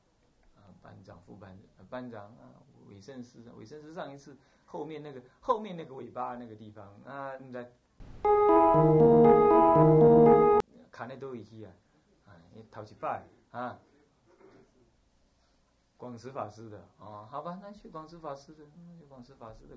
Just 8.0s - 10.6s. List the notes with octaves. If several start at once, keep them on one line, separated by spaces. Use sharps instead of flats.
G#4
E4
D#3
A#3
G#4
E4
D#3
A#3
G#4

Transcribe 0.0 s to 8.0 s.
班长副班长班长啊韦圣师韦圣师上一次后面那个后面那个尾巴那个地方啊，你在